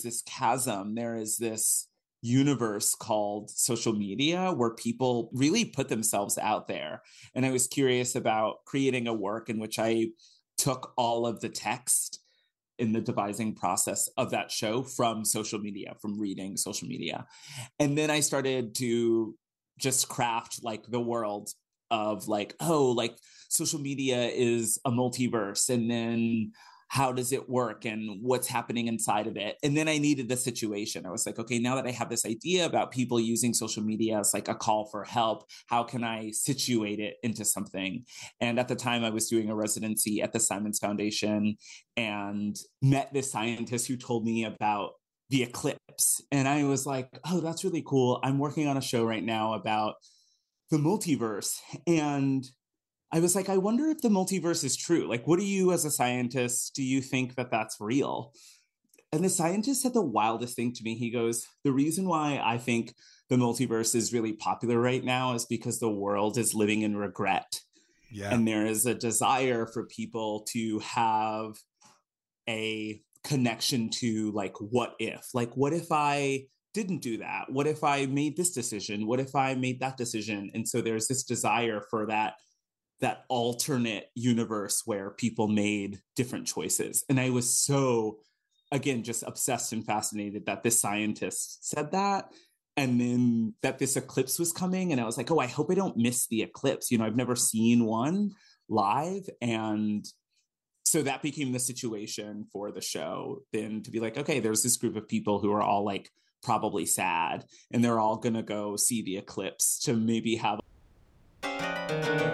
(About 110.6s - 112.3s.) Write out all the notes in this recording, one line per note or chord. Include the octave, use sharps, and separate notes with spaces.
C#4 F4 G4 C5 E5 F5
F3 F#4 D5 D#5
B5
D#3 G#5
D3 D#3 A3 A#3 E4 F#4
B2 E3 G4 G5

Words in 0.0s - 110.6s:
this chasm, there is this universe called social media where people really put themselves out there. And I was curious about creating a work in which I took all of the text in the devising process of that show from social media, from reading social media. And then I started to just craft like the world of like, oh, like social media is a multiverse. And then how does it work and what's happening inside of it? And then i needed the situation. I was like okay now that i have this idea about people using social media as like a call for help how can i situate it into something? And at the time i was doing a residency at the simons foundation and met this scientist who told me about the eclipse. And i was like oh that's really cool. I'm working on a show right now about the multiverse. And I was like, I wonder if the multiverse is true. Like, what do you, as a scientist, do you think that that's real? And the scientist said the wildest thing to me. He goes, The reason why I think the multiverse is really popular right now is because the world is living in regret. Yeah. And there is a desire for people to have a connection to, like, what if? Like, what if I didn't do that? What if I made this decision? What if I made that decision? And so there's this desire for that that alternate universe where people made different choices. And I was so, again, just obsessed and fascinated that this scientist said that. And then that this eclipse was coming. And I was like, oh, I hope I don't miss the eclipse. You know, I've never seen one live. And so that became the situation for the show. Then to be like, okay, there's this group of people who are all like probably sad and they're all going to go see the eclipse to maybe have